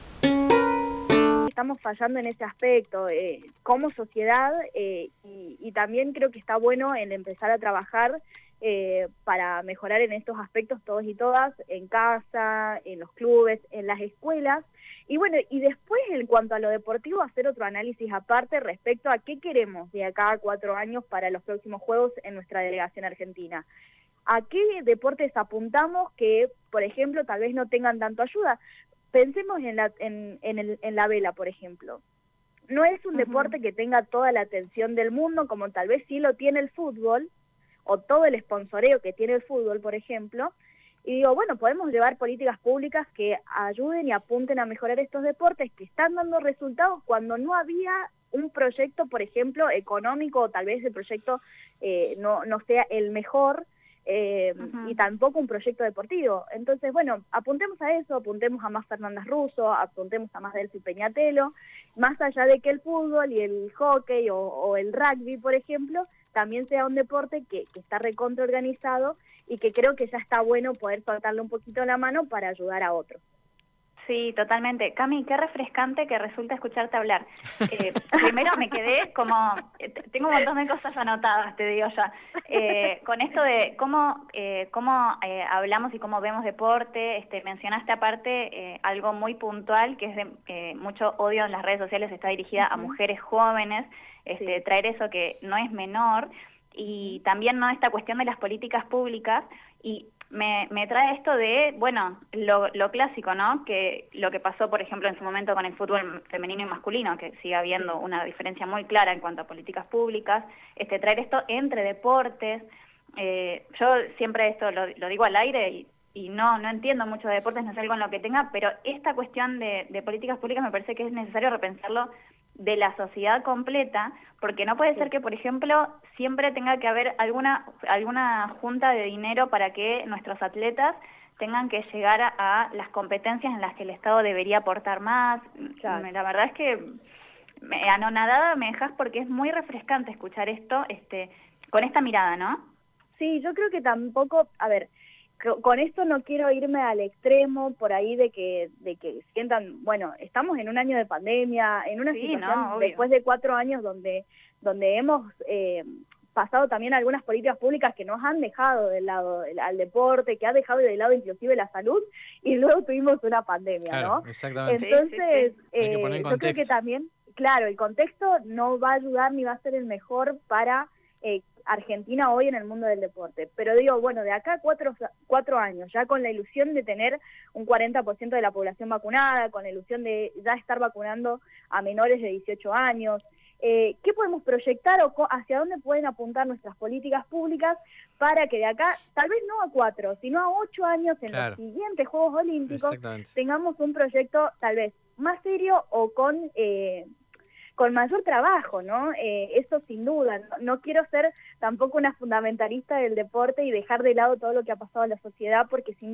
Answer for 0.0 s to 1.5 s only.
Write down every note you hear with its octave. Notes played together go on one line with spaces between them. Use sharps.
C#4
A#4 B4
A3 D4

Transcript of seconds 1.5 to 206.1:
estamos fallando en ese aspecto eh, como sociedad eh, y, también creo que está bueno el empezar a trabajar para mejorar en estos aspectos todos y todas, en casa, en los clubes, en las escuelas. Y bueno, y después en cuanto a lo deportivo, hacer otro análisis aparte respecto a qué queremos de acá a cuatro años para los próximos Juegos en nuestra delegación argentina a qué deportes apuntamos que, por ejemplo, tal vez no tengan tanto ayuda. Pensemos en la, en, en, la vela, por ejemplo. No es un deporte que tenga toda la atención del mundo, como tal vez sí lo tiene el fútbol, o todo el sponsoreo que tiene el fútbol, por ejemplo. Y digo, bueno, podemos llevar políticas públicas que ayuden y apunten a mejorar estos deportes que están dando resultados cuando no había un proyecto, por ejemplo, económico, o tal vez el proyecto eh, no, no sea el mejor, eh, y tampoco un proyecto deportivo. Entonces, bueno, apuntemos a eso, apuntemos a más Fernández Russo, apuntemos a más Delphi Peñatelo, más allá de que el fútbol y el hockey o, el rugby, por ejemplo, también sea un deporte que, que está recontra organizado y que creo que ya está bueno poder soltarle un poquito la mano para ayudar a otros. Sí, totalmente. Cami, qué refrescante que resulta escucharte hablar. Eh, primero me quedé como, eh, tengo un montón de cosas anotadas, te digo ya, eh, con esto de cómo, cómo hablamos y cómo vemos deporte, este, mencionaste aparte algo muy puntual, que es de mucho odio en las redes sociales, está dirigida a mujeres jóvenes, este, traer eso que no es menor, y también no esta cuestión de las políticas públicas, y me, trae esto de, bueno, lo, clásico, ¿no? Que lo que pasó, por ejemplo, en su momento con el fútbol femenino y masculino, que sigue habiendo una diferencia muy clara en cuanto a políticas públicas, este, traer esto entre deportes. Eh, yo siempre esto lo, digo al aire y, no, no entiendo mucho de deportes, no sé algo en lo que tenga, pero esta cuestión de, de políticas públicas me parece que es necesario repensarlo de la sociedad completa, porque no puede ser que, por ejemplo, siempre tenga que haber alguna, alguna junta de dinero para que nuestros atletas tengan que llegar a, las competencias en las que el Estado debería aportar más. La verdad es que me, anonadada me dejas porque es muy refrescante escuchar esto este, con esta mirada, ¿no? Sí, yo creo que tampoco, a ver, con esto no quiero irme al extremo por ahí de que, de que sientan, bueno, estamos en un año de pandemia, en una situación después de cuatro años donde, donde hemos eh, pasado también algunas políticas públicas que nos han dejado del lado al deporte, que ha dejado de lado inclusive la salud, y luego tuvimos una pandemia, ¿no? Exactamente. Entonces, eh, yo creo que también, claro, el contexto no va a ayudar ni va a ser el mejor para eh, Argentina hoy en el mundo del deporte. Pero digo, bueno, de acá cuatro, cuatro años, ya con la ilusión de tener un 40% de la población vacunada, con la ilusión de ya estar vacunando a menores de 18 años, eh, ¿qué podemos proyectar o hacia dónde pueden apuntar nuestras políticas públicas para que de acá, tal vez no a cuatro, sino a ocho años en los siguientes Juegos Olímpicos, tengamos un proyecto tal vez más serio o con eh, con mayor trabajo, ¿no? Eh, eso sin duda. No, quiero ser tampoco una fundamentalista del deporte y dejar de lado todo lo que ha pasado en la sociedad, porque sin